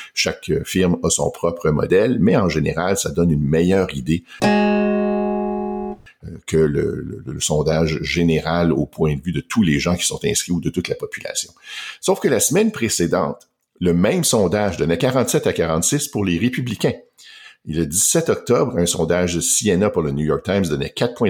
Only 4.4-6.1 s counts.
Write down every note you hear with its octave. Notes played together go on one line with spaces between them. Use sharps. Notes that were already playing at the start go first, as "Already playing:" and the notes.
G#3 F#4